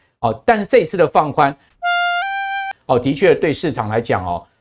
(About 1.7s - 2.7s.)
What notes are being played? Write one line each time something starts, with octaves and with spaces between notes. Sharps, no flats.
F5
G5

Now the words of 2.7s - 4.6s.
哦，的确对市场来讲哦，